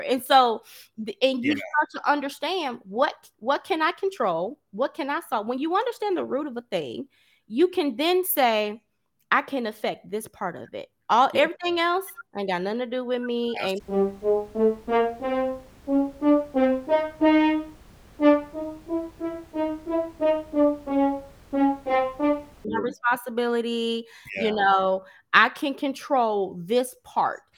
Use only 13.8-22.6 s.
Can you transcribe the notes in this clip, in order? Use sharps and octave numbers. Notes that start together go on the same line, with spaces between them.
G3
G#3
A3
A#3
C4
C#4
D4
C4
D#4
D#4
D4
D#4
E4
E4
D#4
E4
D#4
D4
C#4
C#4
C4
D4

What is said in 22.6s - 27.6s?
ain't my responsibility. Yeah. You know, I can control this part.